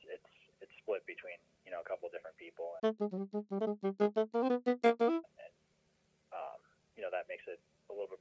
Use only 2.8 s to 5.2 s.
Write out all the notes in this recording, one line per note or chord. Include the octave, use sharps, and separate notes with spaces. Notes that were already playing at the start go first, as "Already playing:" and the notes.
A3
G#3
F#3
G3
G#3
G3
A3
G#3
G3
G#3
A3
A#3
C4
B3
B3
A#3
A#3
E4